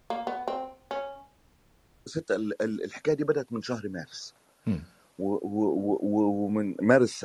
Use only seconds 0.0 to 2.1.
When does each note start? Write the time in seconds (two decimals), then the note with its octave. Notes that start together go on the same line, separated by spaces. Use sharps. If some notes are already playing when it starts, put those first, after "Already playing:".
0.10 A#3
0.27 B3
0.48 C4
0.91 C#4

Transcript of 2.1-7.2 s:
ستة ال- ال- الحكاية دي بدأت من شهر مارس. ومن مارس